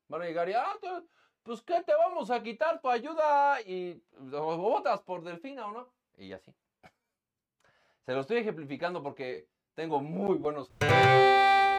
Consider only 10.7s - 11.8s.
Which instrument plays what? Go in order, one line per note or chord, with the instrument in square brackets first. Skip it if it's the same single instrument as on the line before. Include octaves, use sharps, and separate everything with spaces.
[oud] D3
[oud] C3 E3 [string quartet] G4
[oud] C3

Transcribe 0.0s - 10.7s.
Van a llegar y, ah, pues, ¿qué te vamos a quitar tu ayuda? Y o votas por Delfina o no. Y así. Se lo estoy ejemplificando porque tengo muy buenos